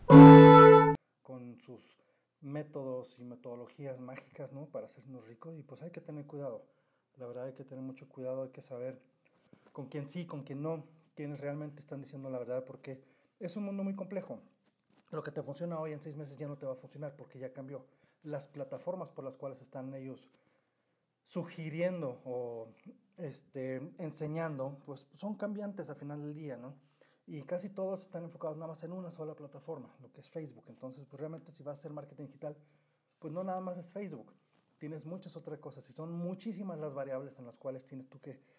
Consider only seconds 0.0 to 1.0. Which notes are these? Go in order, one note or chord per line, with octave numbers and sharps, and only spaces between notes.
D#3 C#4 A4 B4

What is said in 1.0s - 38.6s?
con sus métodos y metodologías mágicas, ¿no? Para hacernos ricos y pues hay que tener cuidado. La verdad hay que tener mucho cuidado, hay que saber con quién sí, con quién no, quiénes realmente están diciendo la verdad, porque es un mundo muy complejo. Lo que te funciona hoy en seis meses ya no te va a funcionar porque ya cambió. Las plataformas por las cuales están ellos sugiriendo o este, enseñando, pues son cambiantes al final del día, ¿no? Y casi todos están enfocados nada más en una sola plataforma, lo que es Facebook. Entonces, pues realmente si vas a hacer marketing digital, pues no nada más es Facebook. Tienes muchas otras cosas y son muchísimas las variables en las cuales tienes tú que